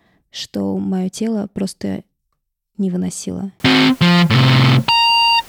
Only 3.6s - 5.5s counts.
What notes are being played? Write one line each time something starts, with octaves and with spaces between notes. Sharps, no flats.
C4 F#4
F3
A2 C3
A#5